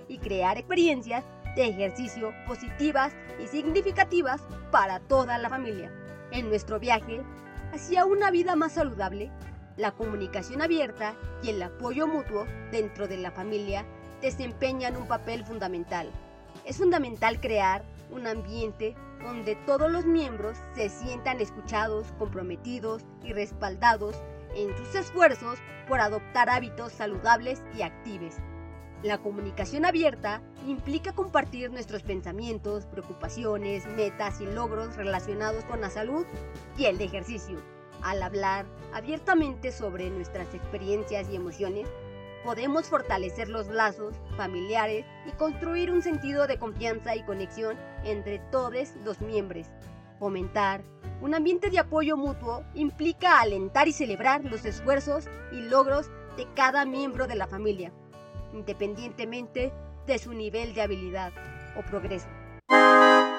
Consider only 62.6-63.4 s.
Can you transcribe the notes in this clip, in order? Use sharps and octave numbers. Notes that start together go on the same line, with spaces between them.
C4 D#4 G#4 C6
B5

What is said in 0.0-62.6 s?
y crear experiencias de ejercicio positivas y significativas para toda la familia. En nuestro viaje hacia una vida más saludable, la comunicación abierta y el apoyo mutuo dentro de la familia desempeñan un papel fundamental. Es fundamental crear un ambiente donde todos los miembros se sientan escuchados, comprometidos y respaldados en sus esfuerzos por adoptar hábitos saludables y activos. La comunicación abierta implica compartir nuestros pensamientos, preocupaciones, metas y logros relacionados con la salud y el ejercicio. Al hablar abiertamente sobre nuestras experiencias y emociones, podemos fortalecer los lazos familiares y construir un sentido de confianza y conexión entre todos los miembros. Fomentar un ambiente de apoyo mutuo implica alentar y celebrar los esfuerzos y logros de cada miembro de la familia independientemente de su nivel de habilidad o progreso.